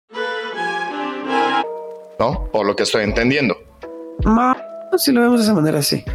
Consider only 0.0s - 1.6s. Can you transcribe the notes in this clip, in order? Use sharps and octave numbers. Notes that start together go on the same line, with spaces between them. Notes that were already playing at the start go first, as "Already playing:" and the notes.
A#3 A4 B4
F3 G4 G#5
C4 D4 G4
D3 C4 E4 A#4 G#5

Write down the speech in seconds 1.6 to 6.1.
¿No? Por lo que estoy entendiendo. Ma- Si lo vemos de esa manera, sí.